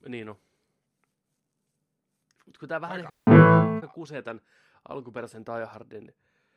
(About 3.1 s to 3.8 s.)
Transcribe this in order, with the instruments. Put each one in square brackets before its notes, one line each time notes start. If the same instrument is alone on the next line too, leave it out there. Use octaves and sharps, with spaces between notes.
[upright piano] A2 E3 A3